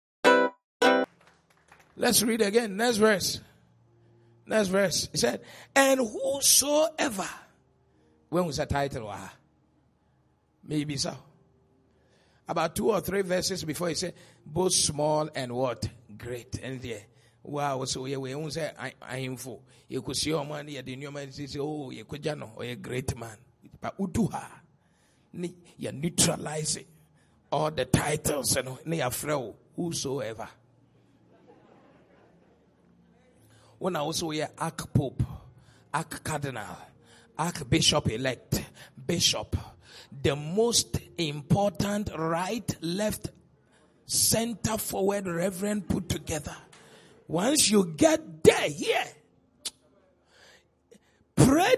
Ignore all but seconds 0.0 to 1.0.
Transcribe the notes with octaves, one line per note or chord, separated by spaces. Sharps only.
G3 C4 E4 B4
G3 C4 E4 B4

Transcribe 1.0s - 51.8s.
Let's read again. Next verse. Next verse. He said, And whosoever, when was the title? Ah, maybe so. About two or three verses before he said, both small and what? Great. And there. Wow, so yeah, we won't say I info. You could see your money at the new man say, Oh, you could know, or a great man. But uduha. You neutralize it. All the titles and near flow, whosoever. When I also hear Archpope, Archcardinal, Archbishop elect, Bishop, the most important right, left, center, forward, reverend put together. Once you get there, here, pray